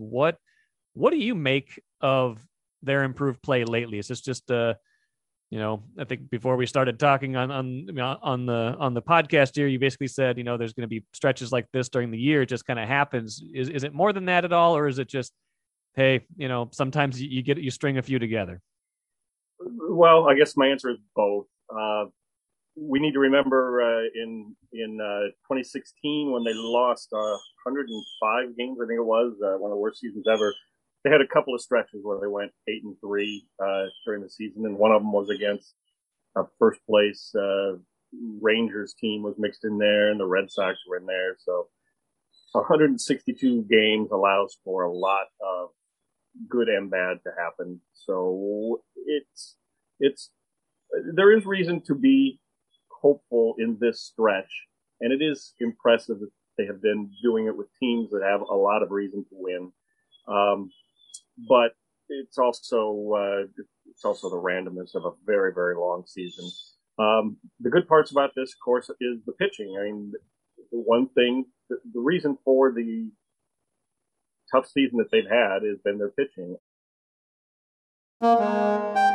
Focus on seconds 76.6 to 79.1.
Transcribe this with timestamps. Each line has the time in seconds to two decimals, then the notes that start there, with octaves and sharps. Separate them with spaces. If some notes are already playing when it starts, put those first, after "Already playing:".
78.22 A#3
78.39 G#3
78.95 G5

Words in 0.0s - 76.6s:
what what do you make of their improved play lately? Is this just a you know, I think before we started talking on on on the on the podcast here, you basically said, you know, there's going to be stretches like this during the year. It just kind of happens. Is is it more than that at all, or is it just hey, you know, sometimes you, get you string a few together? Well, I guess my answer is both. Uh, we need to remember uh, in in uh, 2016 when they lost 105 games, I think it was uh, one of the worst seasons ever. They had a couple of stretches where they went eight and three uh, during the season, and one of them was against a first place uh, Rangers team was mixed in there, and the Red Sox were in there. So 162 games allows for a lot of good and bad to happen. So it's it's there is reason to be hopeful in this stretch, and it is impressive that they have been doing it with teams that have a lot of reason to win. Um, but it's also uh, it's also the randomness of a very very long season. Um, the good parts about this, course, is the pitching. I mean, the one thing, the, the reason for the tough season that they've had has been their pitching,